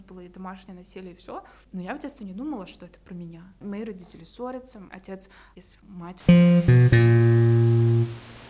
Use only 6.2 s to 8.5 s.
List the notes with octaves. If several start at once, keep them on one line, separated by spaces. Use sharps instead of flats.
F3
B2
A#2